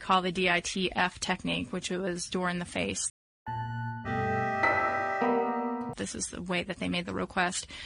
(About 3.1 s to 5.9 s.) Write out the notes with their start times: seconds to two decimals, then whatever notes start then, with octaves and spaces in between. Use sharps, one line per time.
3.47 A#2 A5 F#6
4.05 G2 B2 A3 G4 D#5 E5
4.63 B4 D5 E6 B6
5.21 A#3 B3